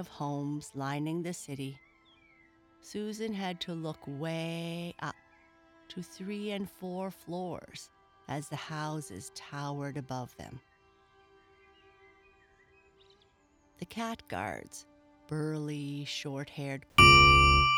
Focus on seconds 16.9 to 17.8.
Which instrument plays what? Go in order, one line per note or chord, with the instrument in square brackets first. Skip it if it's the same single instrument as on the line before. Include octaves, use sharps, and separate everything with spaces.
[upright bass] E1 C#2 [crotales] D6 D7 F#7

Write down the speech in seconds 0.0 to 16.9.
of homes lining the city, Susan had to look way up to three and four floors as the houses towered above them. The cat guards, burly, short haired